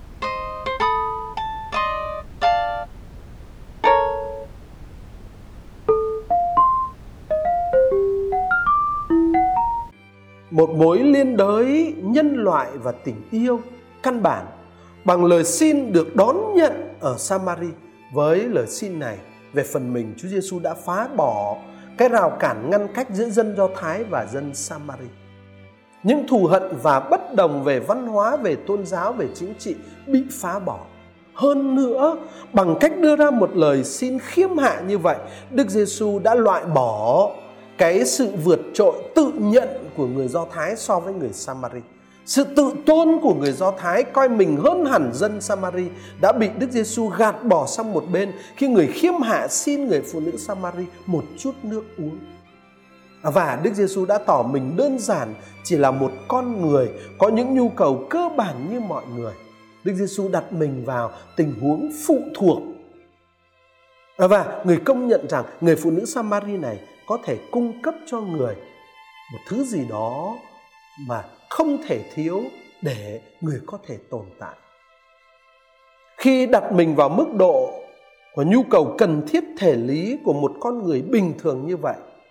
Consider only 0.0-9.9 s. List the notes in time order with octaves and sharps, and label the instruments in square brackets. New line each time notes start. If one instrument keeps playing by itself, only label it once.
[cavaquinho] C5 D#5
C5
A4 B5 D#6
A5
D5 D#5 C6
D5 F5 A5
[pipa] A4 A#4 C#5
[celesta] A4
F5
C6
D#5
F5
C5
G4
F#5
F6
D6
E4
F#5
A#5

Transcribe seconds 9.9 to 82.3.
một mối liên đới nhân loại và tình yêu căn bản bằng lời xin được đón nhận ở Samari với lời xin này về phần mình Chúa Giêsu đã phá bỏ cái rào cản ngăn cách giữa dân Do Thái và dân Samari. Những thù hận và bất đồng về văn hóa, về tôn giáo, về chính trị bị phá bỏ. Hơn nữa, bằng cách đưa ra một lời xin khiêm hạ như vậy, Đức Giêsu đã loại bỏ cái sự vượt trội tự nhận của người Do Thái so với người Samari. Sự tự tôn của người Do Thái coi mình hơn hẳn dân Samari đã bị Đức Giêsu gạt bỏ sang một bên khi người khiêm hạ xin người phụ nữ Samari một chút nước uống. À, và Đức Giêsu đã tỏ mình đơn giản, chỉ là một con người, có những nhu cầu cơ bản như mọi người. Đức Giêsu đặt mình vào tình huống phụ thuộc. À, và người công nhận rằng người phụ nữ Samari này có thể cung cấp cho người một thứ gì đó mà không thể thiếu để người có thể tồn tại khi đặt mình vào mức độ của nhu cầu cần thiết thể lý của một con người bình thường như vậy